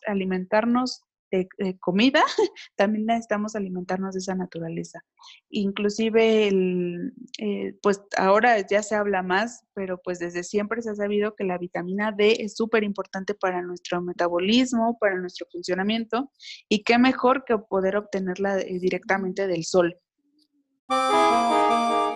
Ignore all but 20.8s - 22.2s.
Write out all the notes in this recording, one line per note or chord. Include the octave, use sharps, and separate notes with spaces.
C4 D6
E4 G#4
A#3
D#4 G#4
A#3 D6
D#4 G#4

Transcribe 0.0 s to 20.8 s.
alimentarnos de, comida, también necesitamos alimentarnos de esa naturaleza. Inclusive, el, eh, pues ahora ya se habla más, pero pues desde siempre se ha sabido que la vitamina D es súper importante para nuestro metabolismo, para nuestro funcionamiento, y qué mejor que poder obtenerla eh, directamente del sol.